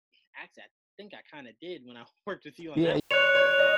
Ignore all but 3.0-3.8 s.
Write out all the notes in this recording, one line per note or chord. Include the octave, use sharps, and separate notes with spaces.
C#5 F#6 C#7 F7
C#5
D#5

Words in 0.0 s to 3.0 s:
actually I think I kind of did when I worked with you on Yeah, that.